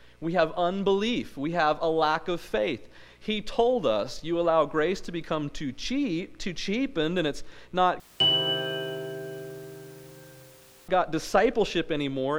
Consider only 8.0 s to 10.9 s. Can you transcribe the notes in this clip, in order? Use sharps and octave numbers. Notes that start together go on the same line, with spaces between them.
C3 D#3 E4 F#7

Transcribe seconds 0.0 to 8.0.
We have unbelief, we have a lack of faith. He told us, You allow grace to become too cheap, too cheapened, and it's not